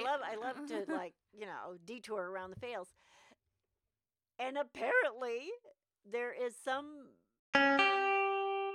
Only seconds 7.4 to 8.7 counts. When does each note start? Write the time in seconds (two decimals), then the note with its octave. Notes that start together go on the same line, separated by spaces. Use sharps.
7.55 C#4
7.79 G4